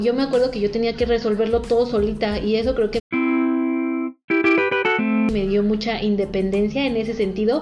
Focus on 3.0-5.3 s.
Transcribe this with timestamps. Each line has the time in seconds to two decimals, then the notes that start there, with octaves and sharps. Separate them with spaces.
3.12 C4 E4
4.30 E4 G4
4.44 E4 G4
4.58 G4 B4
4.71 G4 B4
4.85 F#4 A4
4.99 A3 C4